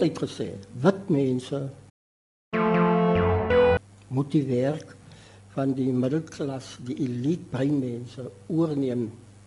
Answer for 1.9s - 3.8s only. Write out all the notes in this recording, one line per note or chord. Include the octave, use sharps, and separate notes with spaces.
F3 A3
F3
F#2
F2 B4